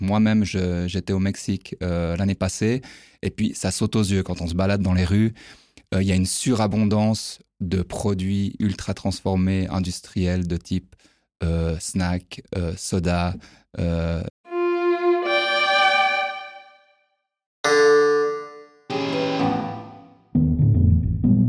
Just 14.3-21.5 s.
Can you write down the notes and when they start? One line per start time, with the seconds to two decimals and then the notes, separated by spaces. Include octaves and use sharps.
14.48 F4
15.25 D5 G5
17.65 D3
18.90 C#4 G4 G#4 G5
19.09 E4 B4
19.39 A1 E2 D3 F3 B3
20.35 D#1 D#3 B3
20.59 A2 D3
20.74 F1 F2 A3 B3
20.90 E2
21.03 G#1
21.24 A#2 F#3 G3 B3